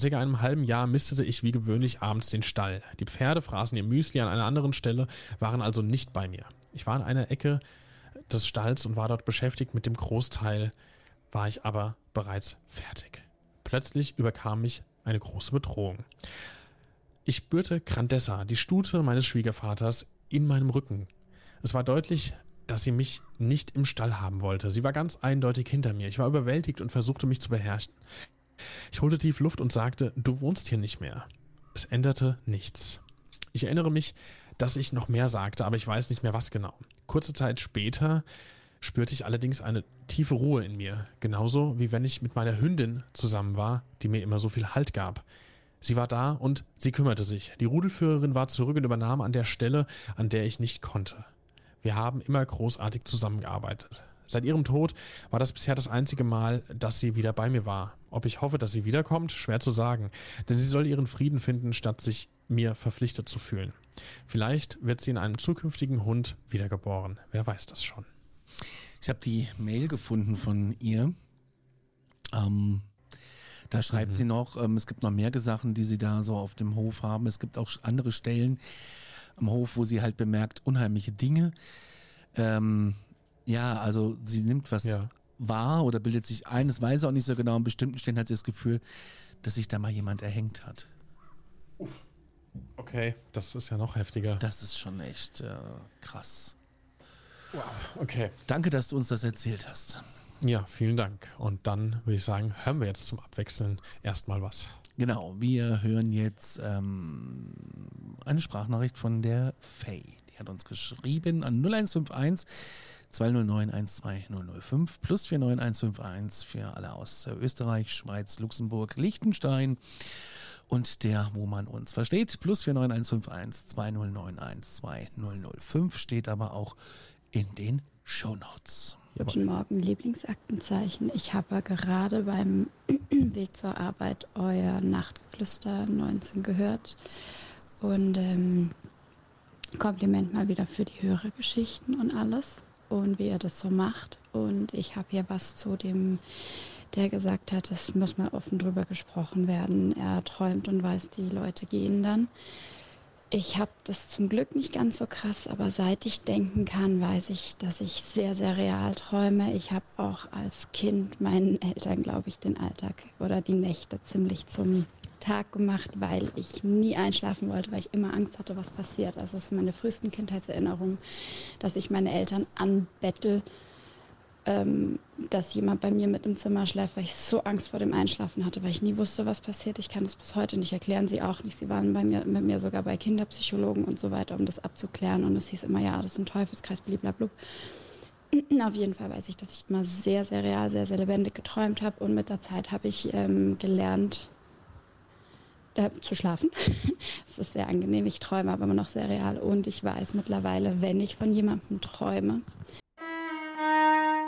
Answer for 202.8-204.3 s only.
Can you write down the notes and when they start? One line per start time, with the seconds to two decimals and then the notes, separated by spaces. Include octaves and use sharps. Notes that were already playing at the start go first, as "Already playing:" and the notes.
202.99 E4
203.28 D#4
203.57 D#4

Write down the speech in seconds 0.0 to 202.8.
circa einem halben Jahr mistete ich wie gewöhnlich abends den Stall. Die Pferde fraßen ihr Müsli an einer anderen Stelle, waren also nicht bei mir. Ich war in einer Ecke des Stalls und war dort beschäftigt mit dem Großteil, war ich aber bereits fertig. Plötzlich überkam mich eine große Bedrohung. Ich spürte Grandessa, die Stute meines Schwiegervaters, in meinem Rücken. Es war deutlich, dass sie mich nicht im Stall haben wollte. Sie war ganz eindeutig hinter mir. Ich war überwältigt und versuchte mich zu beherrschen. Ich holte tief Luft und sagte, du wohnst hier nicht mehr. Es änderte nichts. Ich erinnere mich, dass ich noch mehr sagte, aber ich weiß nicht mehr was genau. Kurze Zeit später spürte ich allerdings eine tiefe Ruhe in mir, genauso wie wenn ich mit meiner Hündin zusammen war, die mir immer so viel Halt gab. Sie war da und sie kümmerte sich. Die Rudelführerin war zurück und übernahm an der Stelle, an der ich nicht konnte. Wir haben immer großartig zusammengearbeitet. Seit ihrem Tod war das bisher das einzige Mal, dass sie wieder bei mir war. Ob ich hoffe, dass sie wiederkommt, schwer zu sagen, denn sie soll ihren Frieden finden, statt sich mir verpflichtet zu fühlen. Vielleicht wird sie in einem zukünftigen Hund wiedergeboren. Wer weiß das schon. Ich habe die Mail gefunden von ihr. Ähm, da schreibt sie noch, ähm, es gibt noch mehr Sachen, die sie da so auf dem Hof haben. Es gibt auch andere Stellen am Hof, wo sie halt bemerkt, unheimliche Dinge. Ähm, ja, also sie nimmt was Ja. wahr oder bildet sich ein, das weiß sie auch nicht so genau. An bestimmten Stellen hat sie das Gefühl, dass sich da mal jemand erhängt hat. Okay, das ist ja noch heftiger. Das ist schon echt äh, krass. Okay. Danke, dass du uns das erzählt hast. Ja, vielen Dank. Und dann würde ich sagen, hören wir jetzt zum Abwechseln erstmal was. Genau, wir hören jetzt ähm, eine Sprachnachricht von der Faye. Die hat uns geschrieben an 0151 209 12005 plus 49151 für alle aus Österreich, Schweiz, Luxemburg, Liechtenstein und der, wo man uns versteht, plus 49151 209 12005 steht aber auch in den Shownotes. Guten Morgen, Lieblingsaktenzeichen. Ich habe gerade beim Weg zur Arbeit euer Nachtgeflüster 19 gehört. Und ähm, Kompliment mal wieder für die höhere Geschichten und alles und wie ihr das so macht. Und ich habe hier was zu dem, der gesagt hat, es muss mal offen drüber gesprochen werden. Er träumt und weiß, die Leute gehen dann. Ich habe das zum Glück nicht ganz so krass, aber seit ich denken kann, weiß ich, dass ich sehr, sehr real träume. Ich habe auch als Kind meinen Eltern, glaube ich, den Alltag oder die Nächte ziemlich zum Tag gemacht, weil ich nie einschlafen wollte, weil ich immer Angst hatte, was passiert. Also das ist meine frühesten Kindheitserinnerungen, dass ich meine Eltern anbettel, ähm, dass jemand bei mir mit im Zimmer schläft, weil ich so Angst vor dem Einschlafen hatte, weil ich nie wusste, was passiert. Ich kann das bis heute nicht erklären, sie auch nicht. Sie waren bei mir, mit mir sogar bei Kinderpsychologen und so weiter, um das abzuklären. Und es hieß immer, ja, das ist ein Teufelskreis, blablabla. Auf jeden Fall weiß ich, dass ich mal sehr, sehr real, sehr, sehr lebendig geträumt habe. Und mit der Zeit habe ich ähm, gelernt, äh, zu schlafen. Es ist sehr angenehm. Ich träume aber immer noch sehr real. Und ich weiß mittlerweile, wenn ich von jemandem träume,